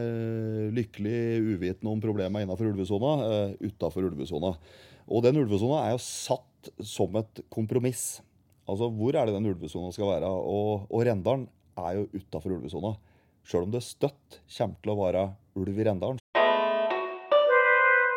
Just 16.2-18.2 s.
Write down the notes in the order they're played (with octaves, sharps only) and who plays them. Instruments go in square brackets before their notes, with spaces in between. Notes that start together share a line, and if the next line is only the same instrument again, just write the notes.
[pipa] G#3 A3 B3
F#4
D5
[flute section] B4 C5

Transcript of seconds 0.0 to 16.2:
lykkelig uvitende om problemet innenfor ulvesona, eh, utafor ulvesona. Og den ulvesona er jo satt som et kompromiss. Altså, hvor er det den ulvesona skal være? Og, og Rendalen er jo utafor ulvesona. Sjøl om det støtt kommer til å være ulv i Rendalen